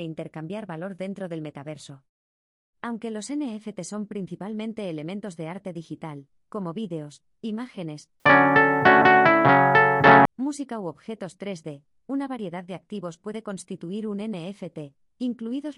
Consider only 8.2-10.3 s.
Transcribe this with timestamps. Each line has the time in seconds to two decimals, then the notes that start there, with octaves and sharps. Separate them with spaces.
8.26 D3 F#3 C#4 D5
8.56 A4
8.85 D3 A3 C#4 F#4
9.05 F#4
9.25 E4
9.45 C#3 F#3 C#4
9.75 A4
10.04 C#3 F#3 A3 C#4 A4